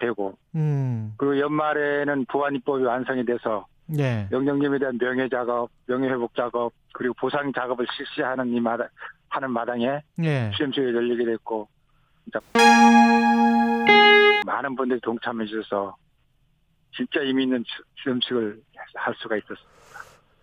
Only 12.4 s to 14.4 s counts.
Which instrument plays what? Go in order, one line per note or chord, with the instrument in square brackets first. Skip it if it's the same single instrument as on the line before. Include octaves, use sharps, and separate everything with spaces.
[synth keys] A#3 G#5
[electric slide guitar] G#4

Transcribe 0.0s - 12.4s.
되고, 음. 그리고 연말에는 부안입법이 완성이 돼서, 예. 명령님에 대한 명예 작업, 명예 회복 작업, 그리고 보상 작업을 실시하는 이 마당, 하는 마당에 예. 추념식이 열리게 됐고, 진짜